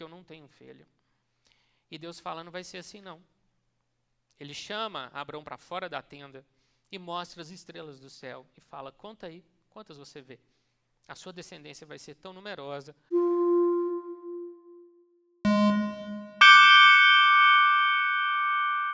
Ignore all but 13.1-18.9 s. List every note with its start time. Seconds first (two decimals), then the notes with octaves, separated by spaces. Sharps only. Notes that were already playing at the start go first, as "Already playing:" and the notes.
13.12 F4
15.45 G#3
16.41 D6 F#6 G6 C#7 D7 G7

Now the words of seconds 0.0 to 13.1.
eu não tenho filho. E Deus fala: não vai ser assim não. Ele chama Abraão para fora da tenda e mostra as estrelas do céu e fala: Conta aí, quantas você vê? A sua descendência vai ser tão numerosa